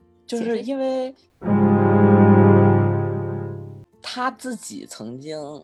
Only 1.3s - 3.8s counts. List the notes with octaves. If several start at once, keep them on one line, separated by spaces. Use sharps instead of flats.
G#2 C#3 F3 G3 G#3